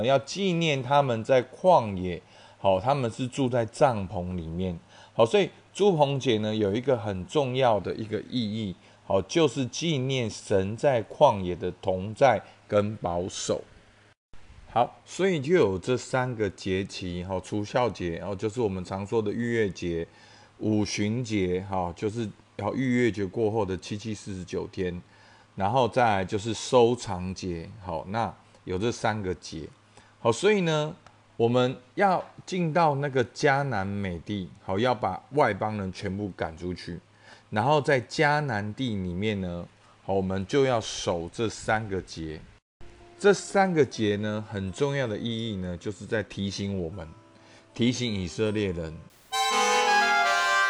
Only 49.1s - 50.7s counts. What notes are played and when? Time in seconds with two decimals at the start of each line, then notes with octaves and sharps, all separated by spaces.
49.33 A4 G5 C6
49.51 G#3 B3 A4
49.87 G4 G#5
50.01 F5
50.24 G4 C5 D5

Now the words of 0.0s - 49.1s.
要纪念他们在旷野。好，他们是住在帐篷里面。好，所以祝棚节呢有一个很重要的一个意义。好，就是纪念神在旷野的同在跟保守。好，所以就有这三个节期。好，除孝节，然后就是我们常说的逾越节、五旬节。好，就是。然后逾越节过后的七七四十九天，然后再来就是收藏节。好，那有这三个节。好，所以呢，我们要进到那个迦南美地，好，要把外邦人全部赶出去。然后在迦南地里面呢，我们就要守这三个节。这三个节呢，很重要的意义呢，就是在提醒我们，提醒以色列人，